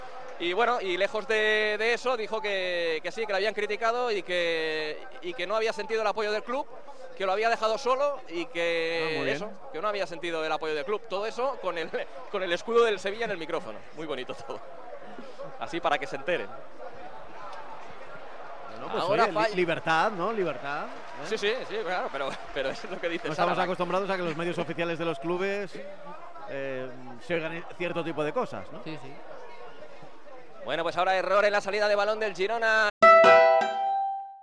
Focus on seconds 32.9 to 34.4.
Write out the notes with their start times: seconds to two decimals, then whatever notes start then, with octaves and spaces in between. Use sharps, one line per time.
33.02 E5
33.24 B4 E5 G5
33.61 G5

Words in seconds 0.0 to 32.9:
Y bueno, y lejos de, de eso, dijo que, que sí, que lo habían criticado y que, y que no había sentido el apoyo del club, que lo había dejado solo y Ah, que bien. eso, que no había sentido el apoyo del club. Todo eso con el, con el escudo del Sevilla en el micrófono. Muy bonito todo. Así para que se enteren. No, pues, Ahora oye, li- falla. libertad, ¿no? Libertad. ¿eh? Sí, sí, sí, claro, pero, pero eso es lo que dice No estamos Sara. acostumbrados a que los medios oficiales de los clubes eh, se oigan cierto tipo de cosas, ¿no? Sí, sí. Bueno, pues ahora error en la salida de balón del Girona.